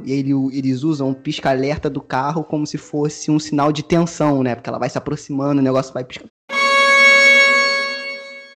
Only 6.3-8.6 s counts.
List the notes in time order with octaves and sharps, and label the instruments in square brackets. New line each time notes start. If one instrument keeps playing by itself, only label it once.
[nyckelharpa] C#5 C#6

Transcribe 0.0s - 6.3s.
E ele, eles usam um pisca-alerta do carro como se fosse um sinal de tensão, né? Porque ela vai se aproximando, o negócio vai piscar.